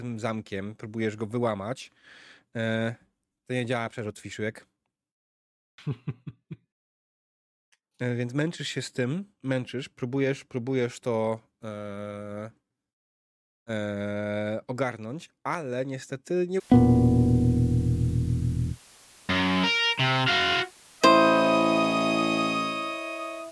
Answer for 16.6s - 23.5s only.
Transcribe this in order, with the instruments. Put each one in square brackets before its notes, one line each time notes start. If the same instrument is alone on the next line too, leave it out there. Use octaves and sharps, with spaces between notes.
[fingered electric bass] E1 A#2 B3
[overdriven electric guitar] F#2
A#4
C3
F#4 F5
[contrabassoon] A1 [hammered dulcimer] E4 [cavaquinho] C5 [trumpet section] C#5 D#5 D#6